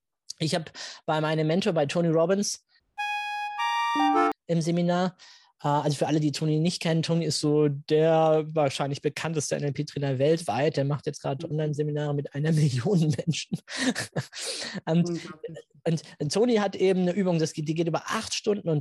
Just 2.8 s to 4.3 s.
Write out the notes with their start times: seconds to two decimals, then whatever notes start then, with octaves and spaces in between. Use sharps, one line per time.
2.98 G#5
3.58 A#5 D6
3.95 D4 G5
4.15 F4 A4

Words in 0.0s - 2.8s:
Ich habe bei meinem Mentor, bei Tony Robbins